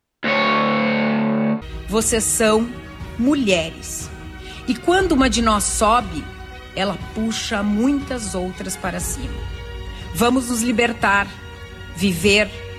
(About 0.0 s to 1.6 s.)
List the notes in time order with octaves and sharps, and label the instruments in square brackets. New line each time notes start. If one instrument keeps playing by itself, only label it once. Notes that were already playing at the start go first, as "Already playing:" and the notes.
[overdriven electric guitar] D2 C#5